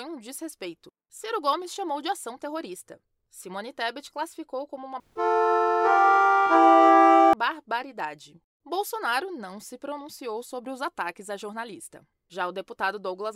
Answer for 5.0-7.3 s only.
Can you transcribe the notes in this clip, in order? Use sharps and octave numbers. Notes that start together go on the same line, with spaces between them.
F4 A4
G4 A#4
E4 G4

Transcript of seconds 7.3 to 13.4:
barbaridade. Bolsonaro não se pronunciou sobre os ataques à jornalista. Já o deputado Douglas